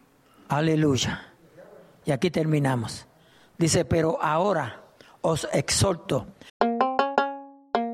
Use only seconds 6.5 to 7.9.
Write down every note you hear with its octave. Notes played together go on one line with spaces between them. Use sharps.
A#3
C4
C#4
C#4
A#3